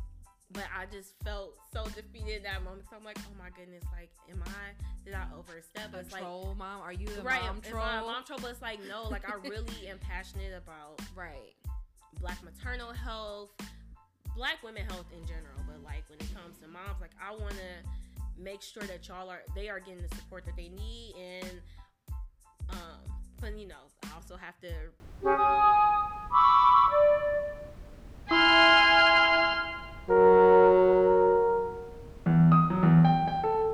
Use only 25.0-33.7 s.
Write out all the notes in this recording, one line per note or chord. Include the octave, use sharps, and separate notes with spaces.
C#4 G4 G#4
G#5 D#6
B5 C#6 D6 E6
D5
E4 G#5 C6 F6
F#3 A#4
A#4
E2
D#6
F#3
E2
G5
G5
A4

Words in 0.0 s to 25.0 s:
but i just felt so defeated that moment. So i'm like oh my goodness like am i did i overstep? A it's like troll mom? Are you the right mom troll? a mom troll but it's like no like i really am passionate about right. Black maternal health, black women health in general. But like when it comes to moms, like I want to make sure that y'all are they are getting the support that they need, and um, but you know I also have to